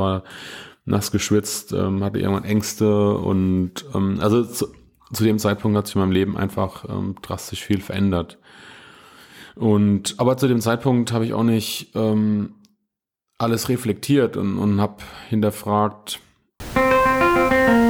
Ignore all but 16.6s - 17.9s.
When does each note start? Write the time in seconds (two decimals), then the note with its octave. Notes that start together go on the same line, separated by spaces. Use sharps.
16.76 C4
16.91 C5
17.06 C4
17.21 F4
17.36 C4
17.51 C4
17.67 A#3